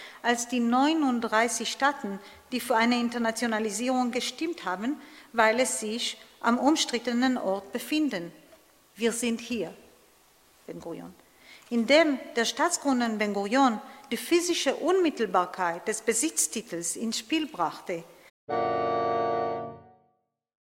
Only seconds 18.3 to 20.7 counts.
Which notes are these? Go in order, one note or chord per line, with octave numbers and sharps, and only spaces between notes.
F#2 A#2 D3 A#3 F#5